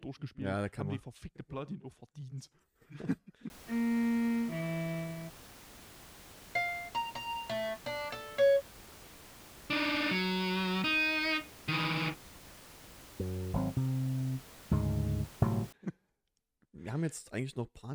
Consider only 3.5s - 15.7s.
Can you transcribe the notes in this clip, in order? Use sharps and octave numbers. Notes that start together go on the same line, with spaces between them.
A#3
E3
F5
A#5
A#5
A3
D4
A4
C#5
D4 D#4
F#3
D#4
D#3 E3
F#2
G#1 F#3 C4
C3
D2 G#2 C#3 G#3
G1 A2 C3 F#3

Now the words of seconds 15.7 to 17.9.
Wir haben jetzt eigentlich noch ein paar